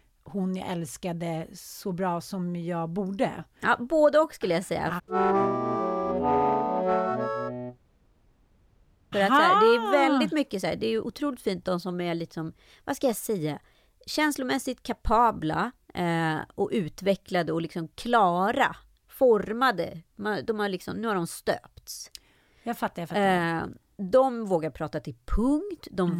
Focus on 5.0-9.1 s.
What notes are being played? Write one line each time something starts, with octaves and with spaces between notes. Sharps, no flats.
G3 F#4 A4
B2 E4 G4
A3
F#3
E2
C#3 B3 D4
A3
F#3
A3 F#4 A4
B2
A4 C#5
B2